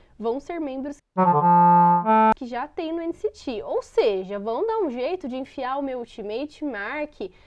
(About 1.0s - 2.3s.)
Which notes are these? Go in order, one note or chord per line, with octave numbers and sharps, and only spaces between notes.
F#3
F3
D3
F3
A3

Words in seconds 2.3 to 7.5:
que já tem no NCT. Ou seja, vão dar um jeito de enfiar o meu Ultimate Mark